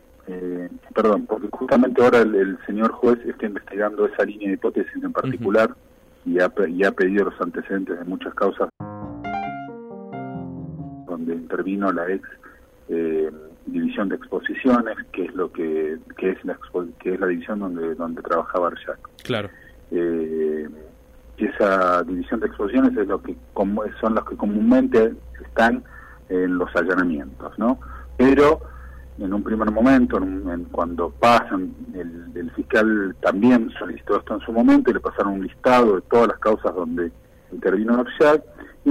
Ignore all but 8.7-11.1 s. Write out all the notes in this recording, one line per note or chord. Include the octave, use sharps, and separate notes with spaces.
G#2
A#1
G#3 F5
G5
C#3 F5
A#3
G3
C3 F5
F2
D#2
C#3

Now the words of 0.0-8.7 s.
eh, perdón, porque justamente ahora el, señor juez está investigando esa línea de hipótesis en particular y, ha, y ha pedido los antecedentes de muchas causas